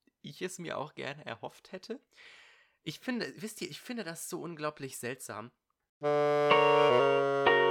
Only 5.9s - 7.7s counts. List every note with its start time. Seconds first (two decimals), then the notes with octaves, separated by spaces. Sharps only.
6.04 D3
6.51 A#4 C#5
6.90 B2
6.99 C#3
7.47 F#4 A#4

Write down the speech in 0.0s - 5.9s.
ich es mir auch gerne erhofft hätte. Ich finde, wisst ihr, ich finde das so unglaublich seltsam,